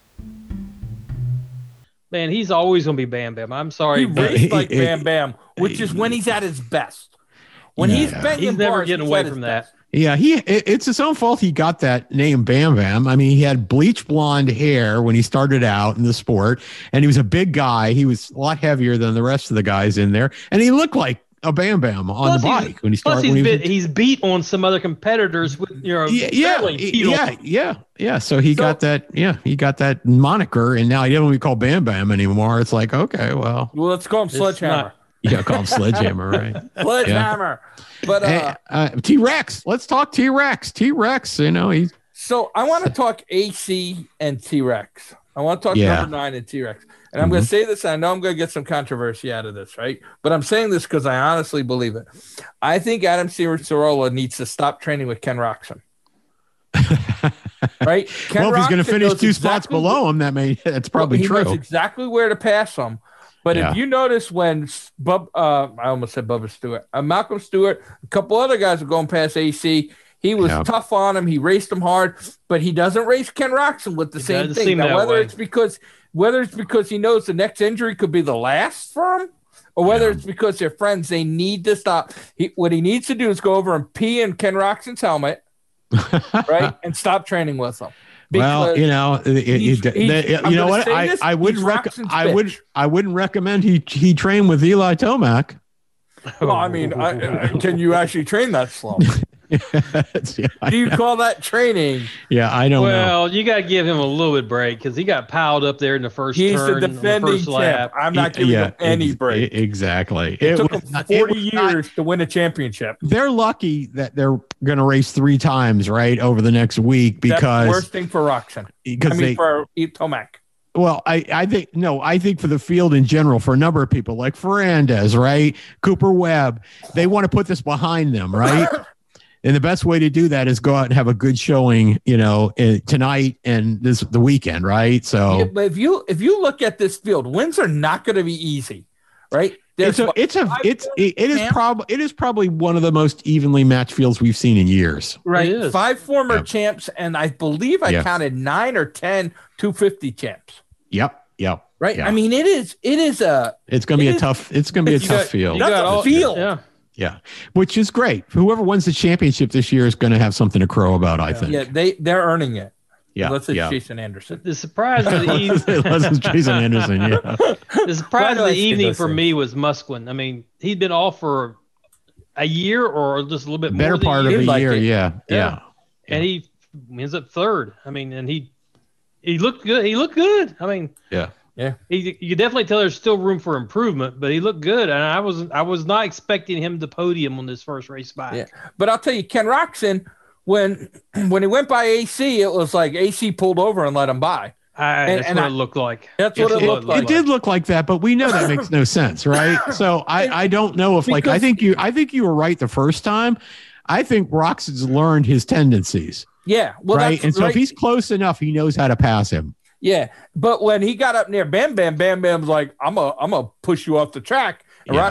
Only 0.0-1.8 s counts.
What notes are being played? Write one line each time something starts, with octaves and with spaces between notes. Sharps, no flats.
A3
G3
A2
C3
B2